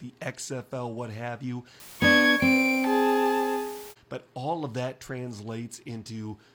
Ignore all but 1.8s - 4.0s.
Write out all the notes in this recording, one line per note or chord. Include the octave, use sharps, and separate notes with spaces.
B3 D4 C#6 G#6
C4 D7
G#4 A5